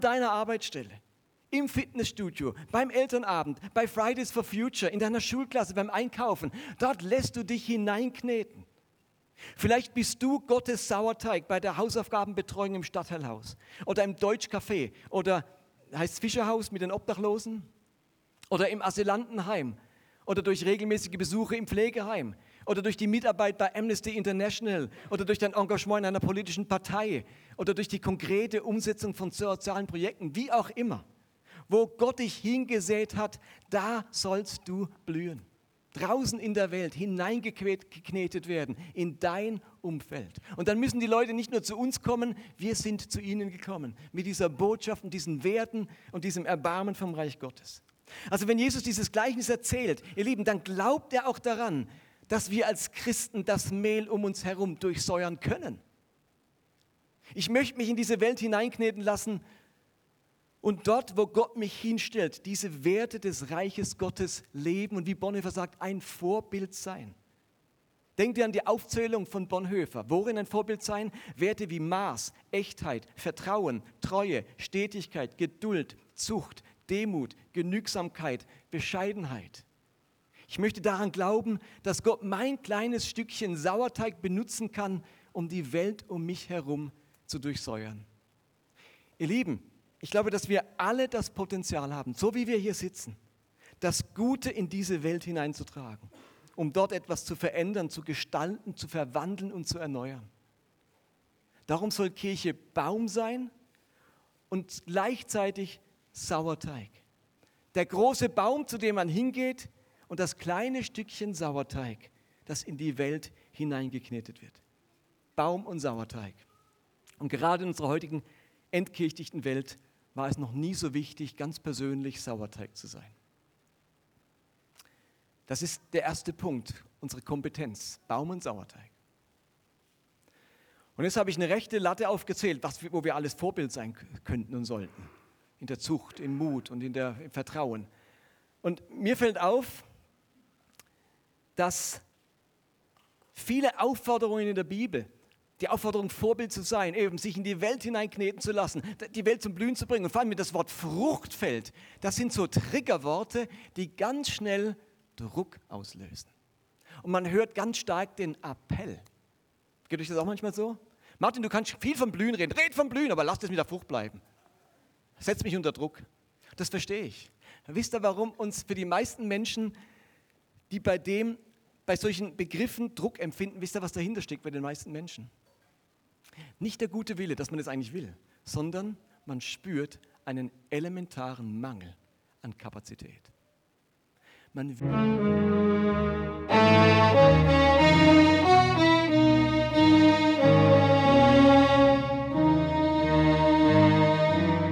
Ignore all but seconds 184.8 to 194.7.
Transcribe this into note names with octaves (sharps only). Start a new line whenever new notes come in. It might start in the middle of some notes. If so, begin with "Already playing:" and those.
Already playing: D#2 C#3 E3
A3
F#2 D#3 G#3
D#2 D#3
G#2 E3 A3
D#2 D#3 C#4
C#4
F#2 C#3 E3 D#4
E2 B2 F#4
E4
C#2 B2 D#4
G#2 E3 D#4
G#2 D#3 C#4
E2 B2
C#2 B2
E2 C#3 E3 D#4
D#2 D#3
G#2 D#3
F#2 E3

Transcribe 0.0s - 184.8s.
deiner Arbeitsstelle, im Fitnessstudio, beim Elternabend, bei Fridays for Future, in deiner Schulklasse, beim Einkaufen. Dort lässt du dich hineinkneten. Vielleicht bist du Gottes Sauerteig bei der Hausaufgabenbetreuung im Stadtteilhaus oder im Deutschcafé oder heißt Fischerhaus mit den Obdachlosen oder im Asylantenheim oder durch regelmäßige Besuche im Pflegeheim oder durch die Mitarbeit bei Amnesty International oder durch dein Engagement in einer politischen Partei oder durch die konkrete Umsetzung von sozialen Projekten, wie auch immer. Wo Gott dich hingesät hat, da sollst du blühen draußen in der Welt hineingeknetet werden in dein Umfeld. Und dann müssen die Leute nicht nur zu uns kommen, wir sind zu ihnen gekommen mit dieser Botschaft und diesen Werten und diesem Erbarmen vom Reich Gottes. Also wenn Jesus dieses Gleichnis erzählt, ihr Lieben, dann glaubt er auch daran, dass wir als Christen das Mehl um uns herum durchsäuern können. Ich möchte mich in diese Welt hineinkneten lassen und dort, wo Gott mich hinstellt, diese Werte des Reiches Gottes leben und wie Bonhoeffer sagt, ein Vorbild sein. Denkt ihr an die Aufzählung von Bonhoeffer. Worin ein Vorbild sein? Werte wie Maß, Echtheit, Vertrauen, Treue, Stetigkeit, Geduld, Zucht, Demut, Genügsamkeit, Bescheidenheit. Ich möchte daran glauben, dass Gott mein kleines Stückchen Sauerteig benutzen kann, um die Welt um mich herum zu durchsäuern. Ihr Lieben, ich glaube, dass wir alle das Potenzial haben, so wie wir hier sitzen, das Gute in diese Welt hineinzutragen, um dort etwas zu verändern, zu gestalten, zu verwandeln und zu erneuern. Darum soll Kirche Baum sein und gleichzeitig Sauerteig. Der große Baum, zu dem man hingeht, und das kleine Stückchen Sauerteig, das in die Welt hineingeknetet wird. Baum und Sauerteig. Und gerade in unserer heutigen entkirchtigten Welt war es noch nie so wichtig, ganz persönlich Sauerteig zu sein. Das ist der erste Punkt, unsere Kompetenz, Baum und Sauerteig. Und jetzt habe ich eine rechte Latte aufgezählt, was, wo wir alles Vorbild sein könnten und sollten. In der Zucht, in Mut und in der, im Vertrauen. Und mir fällt auf, dass viele Aufforderungen in der Bibel, die Aufforderung, Vorbild zu sein, eben sich in die Welt hineinkneten zu lassen, die Welt zum Blühen zu bringen. Und vor allem, das Wort Frucht fällt, das sind so Triggerworte, die ganz schnell Druck auslösen. Und man hört ganz stark den Appell. Geht euch das auch manchmal so? Martin, du kannst viel vom Blühen reden. Red vom Blühen, aber lass es mit der Frucht bleiben. Setz mich unter Druck. Das verstehe ich. Wisst ihr, warum uns für die meisten Menschen, die bei dem, bei solchen Begriffen Druck empfinden, wisst ihr, was dahinter steckt bei den meisten Menschen? Nicht der gute Wille, dass man es eigentlich will, sondern man spürt einen elementaren Mangel an Kapazität. Man